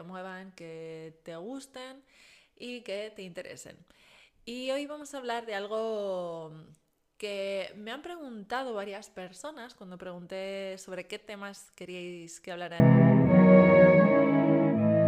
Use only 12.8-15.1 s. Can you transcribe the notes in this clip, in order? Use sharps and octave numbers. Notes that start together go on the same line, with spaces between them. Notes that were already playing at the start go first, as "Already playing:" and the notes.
Already playing: C3 E3 G#3
E2 D#3 F#3 C#5
D#3 G#3 C#4 E4
A2 E3 A3 D#5